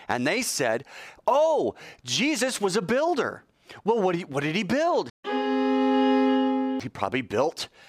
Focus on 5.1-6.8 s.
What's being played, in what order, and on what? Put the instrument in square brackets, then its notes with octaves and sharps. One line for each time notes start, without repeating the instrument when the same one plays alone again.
[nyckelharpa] C4 G#4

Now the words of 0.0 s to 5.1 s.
And they said, oh, Jesus was a builder. Well, what, he, what did he build?